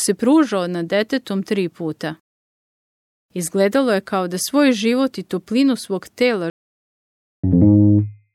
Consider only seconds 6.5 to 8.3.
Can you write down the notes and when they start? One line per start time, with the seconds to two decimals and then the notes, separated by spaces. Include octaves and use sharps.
7.44 F#2
7.53 F2
7.62 G#2